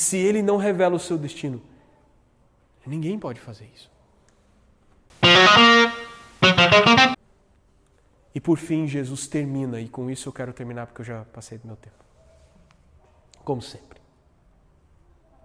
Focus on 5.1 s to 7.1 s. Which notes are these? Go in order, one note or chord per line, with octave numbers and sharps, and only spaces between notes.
F3
F#3
G#3
A#3
F#3
F3
G#3
A#3
C4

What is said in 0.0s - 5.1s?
se Ele não revela o seu destino, ninguém pode fazer isso.